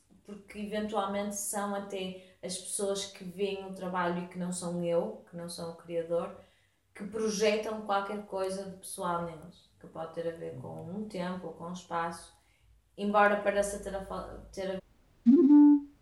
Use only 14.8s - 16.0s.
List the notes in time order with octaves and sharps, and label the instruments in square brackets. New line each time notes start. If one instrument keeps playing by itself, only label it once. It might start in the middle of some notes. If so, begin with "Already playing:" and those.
[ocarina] A#3
C#4
F4
C4
D4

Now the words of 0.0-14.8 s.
porque eventualmente são até as pessoas que veem o trabalho e que não são eu, que não são o criador, que projetam qualquer coisa de pessoal neles, que pode ter a ver com um tempo ou com um espaço. Embora pareça ter a, ter a